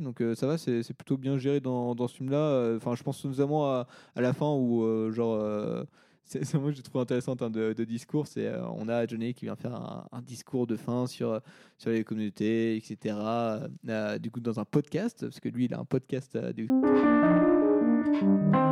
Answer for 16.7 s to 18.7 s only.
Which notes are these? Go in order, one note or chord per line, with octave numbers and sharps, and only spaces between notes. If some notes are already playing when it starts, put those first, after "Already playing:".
Already playing: C4
D4 G#4
A#3 D4
F3 D#4
F4
G#4
A#3
D4
G3
D#3
C4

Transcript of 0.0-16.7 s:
Donc euh, ça va, c'est c'est plutôt bien géré dans, dans ce film-là. Euh, Enfin, je pense notamment à, à la fin où, euh, genre, euh, c'est moi que j'ai trouvé intéressant de, discours. C'est euh, on a Johnny qui vient faire un, discours de fin sur sur les communautés, etc. Euh, du coup, dans un podcast, parce que lui, il a un podcast euh, du